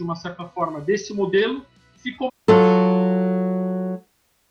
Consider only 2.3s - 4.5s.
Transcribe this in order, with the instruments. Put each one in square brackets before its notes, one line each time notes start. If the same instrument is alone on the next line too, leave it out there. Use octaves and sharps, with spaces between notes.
[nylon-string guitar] F#3 F4 A4